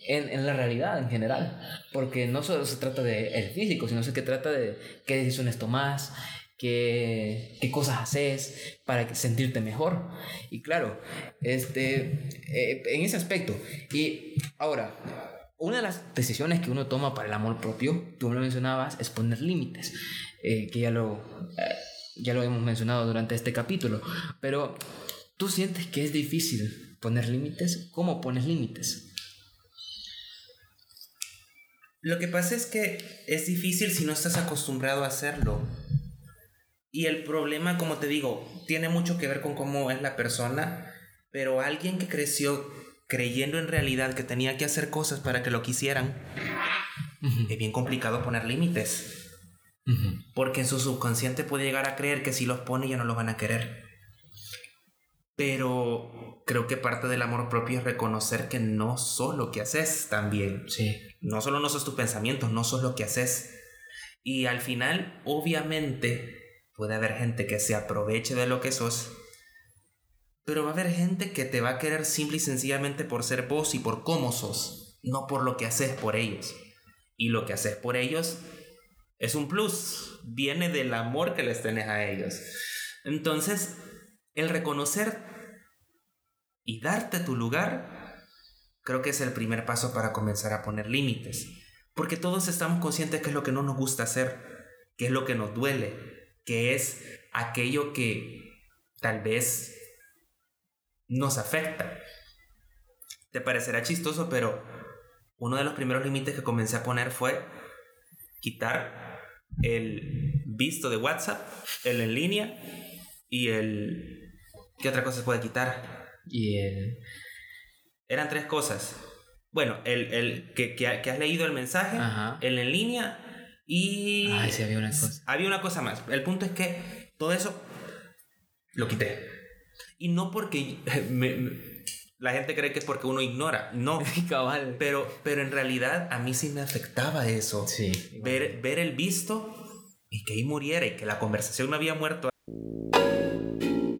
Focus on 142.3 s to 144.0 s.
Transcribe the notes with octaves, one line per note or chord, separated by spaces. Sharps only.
A1
F1 A#4 B4 C#5
A#1 C#4